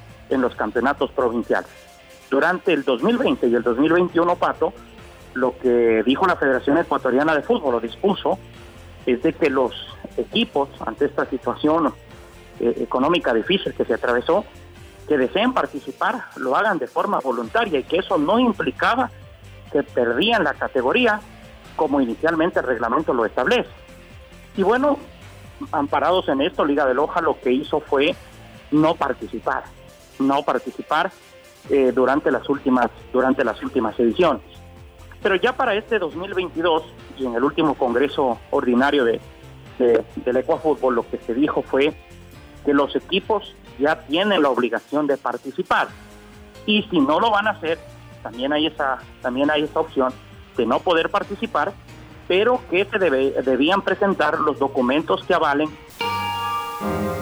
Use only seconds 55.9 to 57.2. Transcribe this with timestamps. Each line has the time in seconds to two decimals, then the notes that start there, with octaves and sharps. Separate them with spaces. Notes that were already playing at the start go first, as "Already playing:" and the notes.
56.01 G2 A#4 G#5 D6
56.81 E2 G2 F3 G#3 D#4 G4